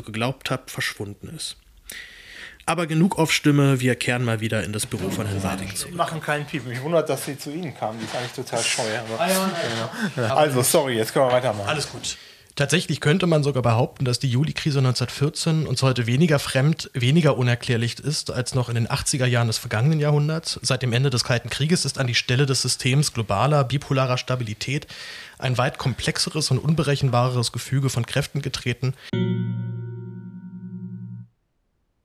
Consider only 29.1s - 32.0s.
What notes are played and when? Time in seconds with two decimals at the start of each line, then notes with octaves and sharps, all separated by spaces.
29.13 A#2 F3 F#3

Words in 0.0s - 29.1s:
geglaubt habe, verschwunden ist. Aber genug auf Stimme, wir kehren mal wieder in das Büro von Herrn Wading zurück. Wir machen keinen Piep. Mich wundert, dass sie zu Ihnen kamen. Die ist eigentlich total scheu. Aber, ah genau. Also, sorry, jetzt können wir weitermachen. Alles gut. Tatsächlich könnte man sogar behaupten, dass die Juli-Krise 1914 uns heute weniger fremd, weniger unerklärlich ist als noch in den 80er Jahren des vergangenen Jahrhunderts. Seit dem Ende des Kalten Krieges ist an die Stelle des Systems globaler, bipolarer Stabilität ein weit komplexeres und unberechenbareres Gefüge von Kräften getreten,